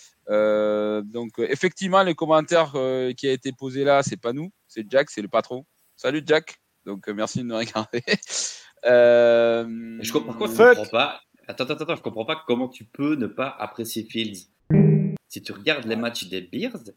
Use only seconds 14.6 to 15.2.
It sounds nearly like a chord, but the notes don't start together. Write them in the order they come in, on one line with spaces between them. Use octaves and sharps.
D#3 G3 G#3